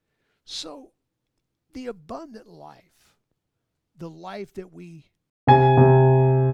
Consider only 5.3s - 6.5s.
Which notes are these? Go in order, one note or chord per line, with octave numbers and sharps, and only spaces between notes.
C3 G#5
C3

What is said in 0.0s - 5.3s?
So, the abundant life, the life that we